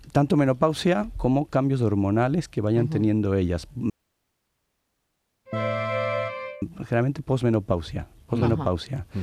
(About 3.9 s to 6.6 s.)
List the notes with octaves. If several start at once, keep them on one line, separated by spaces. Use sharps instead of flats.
A2 C5 D5 E5